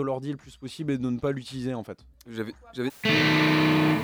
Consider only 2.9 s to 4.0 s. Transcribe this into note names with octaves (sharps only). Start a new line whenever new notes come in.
D#3 A3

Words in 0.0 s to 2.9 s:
l'ordi le plus possible et de ne pas l'utiliser en fait. J'avais j'avais